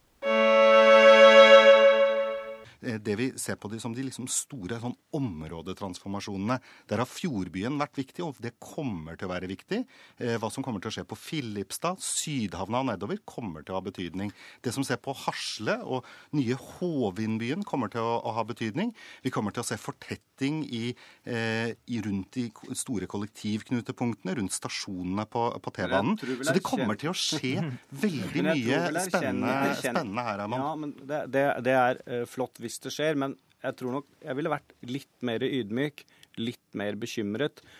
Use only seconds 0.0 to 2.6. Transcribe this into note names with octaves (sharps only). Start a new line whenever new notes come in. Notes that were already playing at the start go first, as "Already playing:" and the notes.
A3 C#5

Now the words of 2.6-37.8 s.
eh, det vi ser på de, som de liksom store sånn områdetransformasjonene. Der har Fjordbyen vært viktig, og det kommer til å være viktig. Eh, hva som kommer til å skje på Filipstad, Sydhavna og nedover, kommer til å ha betydning. Det som ser på Hasle og nye Håvindbyen kommer til å, å, ha betydning. Vi kommer til å se fortetting i, eh, i rundt de store kollektivknutepunktene, rundt stasjonene på, på T-banen. Så det kommer til å skje veldig mye spennende, spennende, her, Herman. Ja, men det, det, det er uh, flott hvis det skjer. men jeg tror nok jeg ville vært litt mer ydmyk, litt mer bekymret,